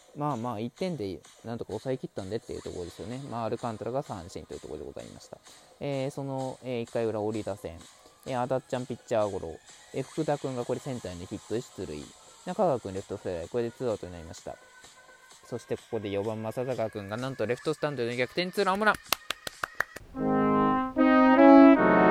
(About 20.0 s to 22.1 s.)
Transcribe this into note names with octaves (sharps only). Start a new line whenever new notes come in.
G#2 D#3 G#3 C4
C4 D#4
C#4 E4
E2 C3 F#3 A3 D#4 F#4